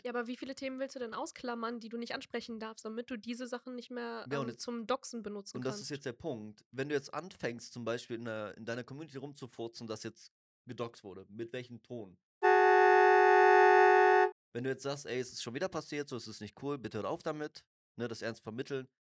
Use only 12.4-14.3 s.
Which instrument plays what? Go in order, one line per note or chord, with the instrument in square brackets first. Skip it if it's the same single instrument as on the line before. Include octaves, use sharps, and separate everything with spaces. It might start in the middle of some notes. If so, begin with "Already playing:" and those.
[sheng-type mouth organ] F#4 G#4 A5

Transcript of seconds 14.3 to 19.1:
Wenn du jetzt sagst, ey, es ist schon wieder passiert, so es ist nicht cool, bitte hör auf damit, ne, das ernst vermitteln.